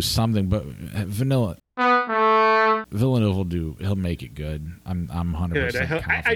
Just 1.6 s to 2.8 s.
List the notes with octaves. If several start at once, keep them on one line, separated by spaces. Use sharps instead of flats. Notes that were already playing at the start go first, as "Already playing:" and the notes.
B3
A3